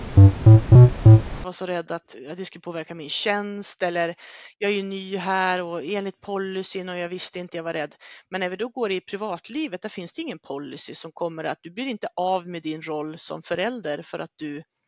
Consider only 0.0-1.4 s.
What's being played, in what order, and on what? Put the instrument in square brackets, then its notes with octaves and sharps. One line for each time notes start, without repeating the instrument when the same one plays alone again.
[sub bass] G2
A2
A2
B2
A2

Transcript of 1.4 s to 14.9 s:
var så rädd att det skulle påverka min tjänst eller jag är ju ny här och enligt policyn och jag visste inte, jag var rädd. Men när vi då går i privatlivet, där finns det ingen policy som kommer att du blir inte av med din roll som förälder för att du